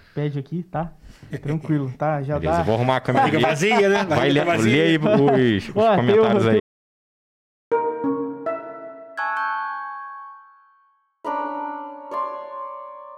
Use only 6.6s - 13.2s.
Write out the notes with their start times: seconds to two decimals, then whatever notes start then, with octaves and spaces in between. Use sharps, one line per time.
7.72 A#4
8.04 C#4
8.46 E5
9.17 G#5 A5 C#6 E6 F#6 G#6
9.37 C#6 G6
11.24 C#4 D4 A#5 B5
12.11 C#5 D5 C6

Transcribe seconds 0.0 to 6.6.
pede aqui, tá? Tranquilo, tá? Já Beleza, dá. vou arrumar a câmera vazia, né? Vai, ler, lê aí os, comentários tem, aí.